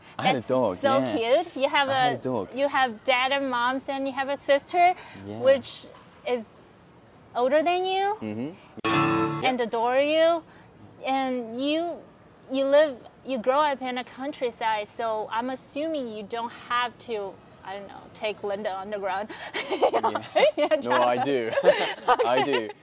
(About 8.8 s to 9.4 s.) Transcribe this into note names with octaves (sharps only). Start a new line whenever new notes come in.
F2 A2 D3